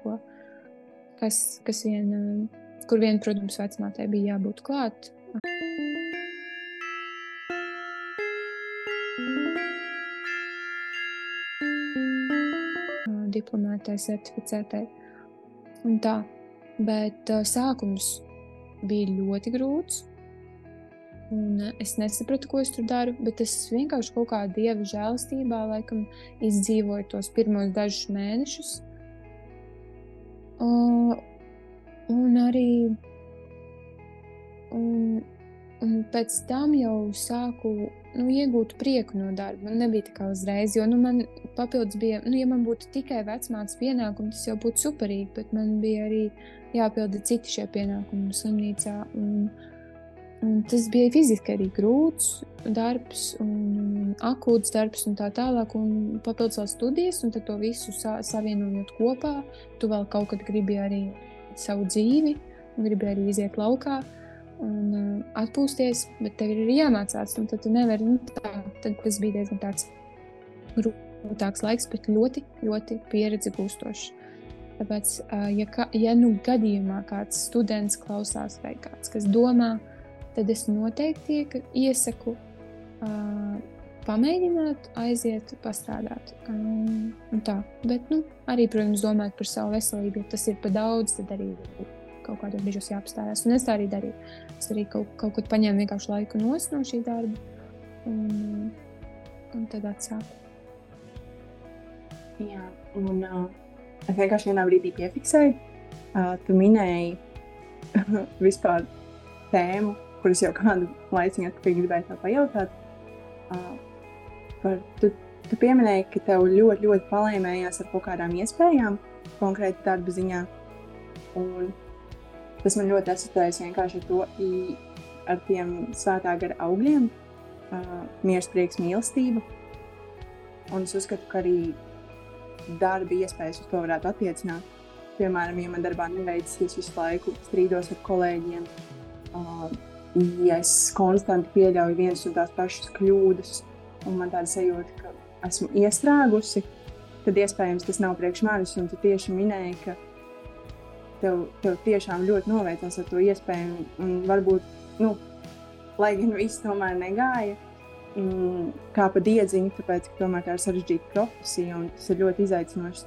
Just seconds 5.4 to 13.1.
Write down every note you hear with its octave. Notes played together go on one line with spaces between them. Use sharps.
F4 A6 C7 F7
E4
D4
E4
F4 G#6 D7 F7
E6 B6 E7
F4 F6 A6 E7
G#4 G#6 C7 E7
G#4 F6 B6 F7
B3
C4
D4
E4
F4 F6 G#6 B6 D7
F6 A6 C7 E7
G#6 C7 F7
D4 A6 C7 F7
C4
D4 E6 G#6 B6
E4
F4
D5